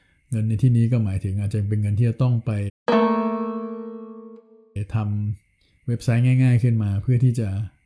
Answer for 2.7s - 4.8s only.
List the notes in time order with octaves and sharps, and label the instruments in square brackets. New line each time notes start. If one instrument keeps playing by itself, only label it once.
[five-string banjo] A3 A#3